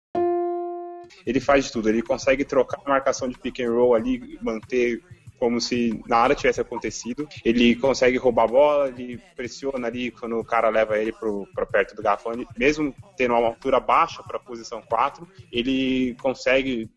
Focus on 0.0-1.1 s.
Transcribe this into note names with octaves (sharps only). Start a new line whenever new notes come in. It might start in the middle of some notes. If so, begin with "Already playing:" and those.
F4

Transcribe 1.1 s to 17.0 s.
ele faz de tudo. Ele consegue trocar a marcação de pick and roll ali, manter como se nada tivesse acontecido. Ele consegue roubar a bola, ele pressiona ali quando o cara leva ele para perto do garrafão, mesmo tendo uma altura baixa para a posição 4, ele consegue